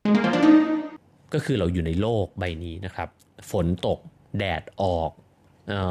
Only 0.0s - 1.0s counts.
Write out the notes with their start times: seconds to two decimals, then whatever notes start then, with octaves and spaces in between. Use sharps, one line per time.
0.05 G#3
0.15 A#3
0.24 F3
0.33 D4
0.43 D#4